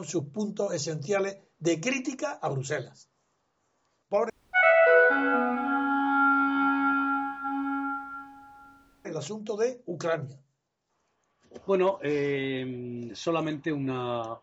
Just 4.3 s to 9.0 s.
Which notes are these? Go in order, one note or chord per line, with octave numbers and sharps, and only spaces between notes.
F#5
E5
B4
C#4
B3
C#4
C#4